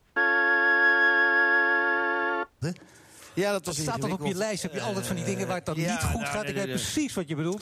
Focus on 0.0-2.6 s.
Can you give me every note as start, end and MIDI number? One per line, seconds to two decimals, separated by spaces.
0.16 2.43 61
0.16 2.43 65
0.16 2.43 69
0.16 2.29 92